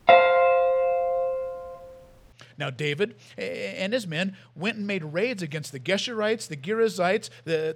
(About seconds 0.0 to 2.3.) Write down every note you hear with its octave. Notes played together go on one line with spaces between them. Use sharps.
C5 F5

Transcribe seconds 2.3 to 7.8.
Now, David and his men went and made raids against the Geshurites, the Girzites, the,